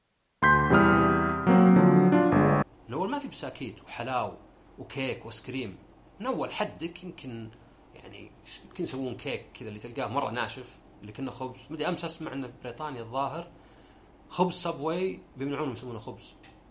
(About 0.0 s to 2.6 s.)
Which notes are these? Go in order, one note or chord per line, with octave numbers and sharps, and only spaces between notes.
D2 C6 G6 B6
E2 C3 G3 E4 D#6 F6
F#3 A#3 C4
D3 F3 F#3
D4 F4
G1 G#3